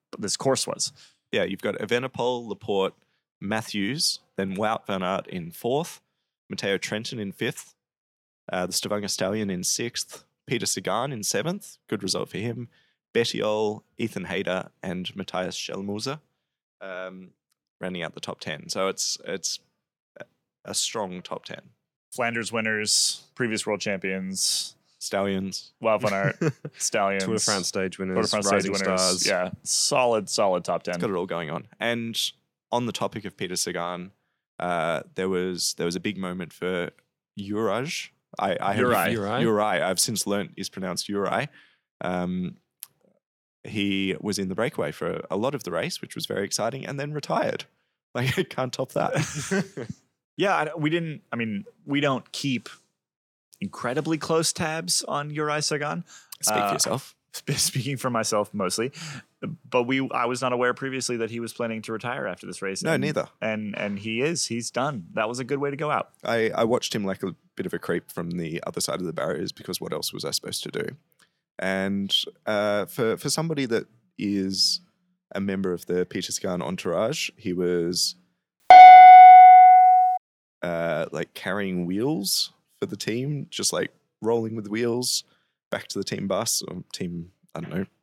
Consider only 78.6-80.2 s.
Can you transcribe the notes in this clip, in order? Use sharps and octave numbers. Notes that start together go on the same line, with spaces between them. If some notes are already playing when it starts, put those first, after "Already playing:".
F#5